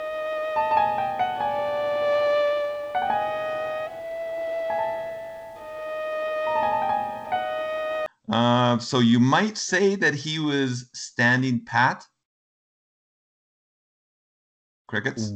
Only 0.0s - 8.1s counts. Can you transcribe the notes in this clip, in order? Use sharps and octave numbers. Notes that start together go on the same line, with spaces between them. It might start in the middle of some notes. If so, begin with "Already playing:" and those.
Already playing: D#5
A5
A5
G#5
G5
F#5
D5 G#5
F#5
G5
D#5 G#5
E5
G#5
A5
D#5
A#5
A5
G#5
A5
G5
G#5
D#5 F#5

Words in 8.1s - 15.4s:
Uh, so you might say that he was standing pat. Crickets.